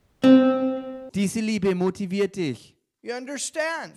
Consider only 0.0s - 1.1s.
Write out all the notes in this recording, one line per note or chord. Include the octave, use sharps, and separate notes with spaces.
C4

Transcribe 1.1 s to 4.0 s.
Diese Liebe motiviert dich. You understand?